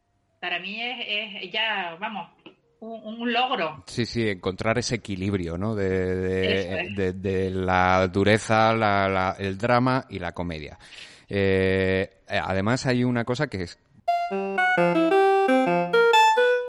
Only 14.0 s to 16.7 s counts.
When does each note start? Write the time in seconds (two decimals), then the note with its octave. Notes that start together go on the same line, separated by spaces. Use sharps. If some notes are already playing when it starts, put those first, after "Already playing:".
14.08 F5
14.31 G3
14.58 F#5
14.77 F3
14.95 E4
15.11 G4
15.48 C4
15.67 F3
15.93 A#4
16.13 A5
16.37 B4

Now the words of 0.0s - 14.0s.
para mí es, ya, vamos, un, logro. Sí, sí, encontrar ese equilibrio, ¿no? De, de, la dureza, la, el drama y la comedia. Eh, además hay una cosa que es